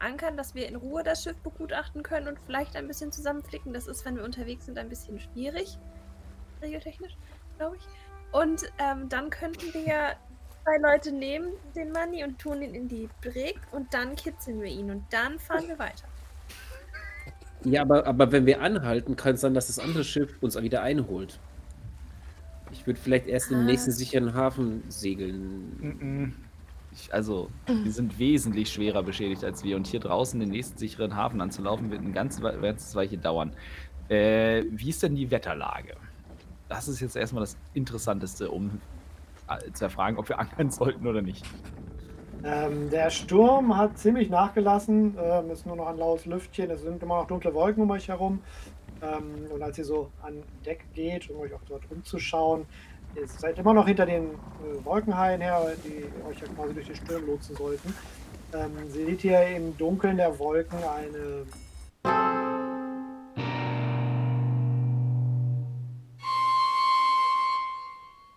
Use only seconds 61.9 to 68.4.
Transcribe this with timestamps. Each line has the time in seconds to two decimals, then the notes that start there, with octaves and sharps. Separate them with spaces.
62.05 C4 G#4 A4
63.37 B2 D4 G4 A#4
66.22 C6 C#6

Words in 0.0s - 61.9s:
ankern, dass wir in Ruhe das Schiff begutachten können und vielleicht ein bisschen zusammenflicken. Das ist, wenn wir unterwegs sind, ein bisschen schwierig. Regeltechnisch, glaube ich. Und ähm, dann könnten wir ja zwei Leute nehmen, den Money, und tun ihn in die Brick und dann kitzeln wir ihn und dann fahren wir weiter. Ja, aber, aber wenn wir anhalten, kann es sein, dass das andere Schiff uns wieder einholt. Ich würde vielleicht erst im Ah. nächsten sicheren Hafen segeln. Ich, also, wir sind wesentlich schwerer beschädigt als wir. Und hier draußen den nächsten sicheren Hafen anzulaufen, wird ein ganz, we- ganzes Weilchen dauern. Äh, wie ist denn die Wetterlage? Das ist jetzt erstmal das Interessanteste, um äh, zu erfragen, ob wir ankern sollten oder nicht. Ähm, der Sturm hat ziemlich nachgelassen. Ähm, ist nur noch ein laues Lüftchen. Es sind immer noch dunkle Wolken um euch herum. Ähm, und als ihr so an Deck geht, um euch auch dort umzuschauen, ihr seid immer noch hinter den äh, Wolkenhaien her, die euch ja quasi durch den Sturm lotsen sollten. Ähm, seht ihr im Dunkeln der Wolken eine